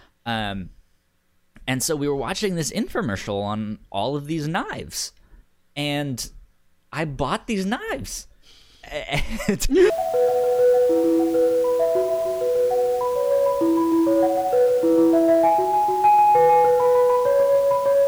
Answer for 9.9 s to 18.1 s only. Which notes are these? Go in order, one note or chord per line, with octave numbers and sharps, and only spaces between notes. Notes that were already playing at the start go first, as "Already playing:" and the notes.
Already playing: E5
F#5
B4
F#5
B4
B4
F#5
E4
E4
F#5
B4
B4
B5
E5
F#4
E5
F#4
B4
B4
F#5
B4
B5
C#5
C#5
B5
E4
B5
E4
C#5
F#5
F#5
B4
B4
E4
E4
E5
E5
G#5
F#4
G#5
F#4
G#5
G#5
B4
G#5
B4
B5
B5
B5
C#5
C#5
C#5
B5
C#5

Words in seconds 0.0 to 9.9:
Um and so we were watching this infomercial on all of these knives. And I bought these knives. And